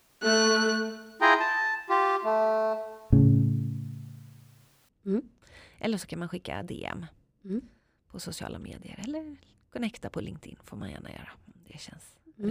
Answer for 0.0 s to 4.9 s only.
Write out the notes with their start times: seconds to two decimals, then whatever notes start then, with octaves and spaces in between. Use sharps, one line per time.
0.23 A3 F#6
1.21 E4 F4 G#4 G5 A#5
1.40 A5
1.89 F4 G4
2.24 A3
3.12 A2 C#3